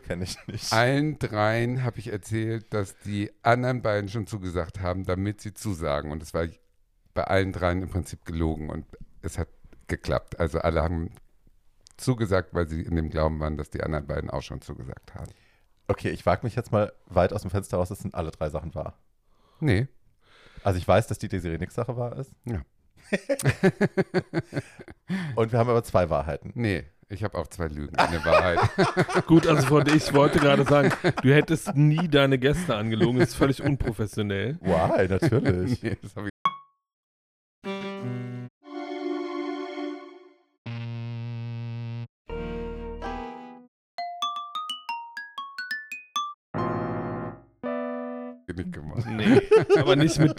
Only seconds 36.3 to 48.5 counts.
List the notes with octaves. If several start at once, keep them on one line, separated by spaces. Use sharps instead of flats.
C#6
G3
B2
D4 F4 F#4 C6 C#6
A#2
D#1 D#3 F3 A#3 A#4
B3 E4 G4 G#4
F5
D6
D6
D#6
F#7
A#5
G#6
C#6
F#6
A6
D#7
D6
A1 G#2 B2 F4 C6
B3 D5 E5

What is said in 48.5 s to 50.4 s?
ich nicht gemacht. Nee, aber nicht mit